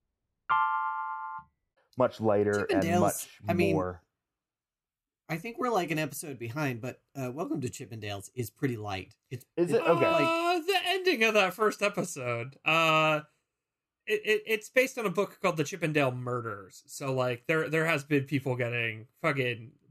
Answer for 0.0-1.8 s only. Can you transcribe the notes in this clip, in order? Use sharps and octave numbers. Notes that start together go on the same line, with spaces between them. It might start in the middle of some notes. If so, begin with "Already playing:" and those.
A5 C6 D6 F6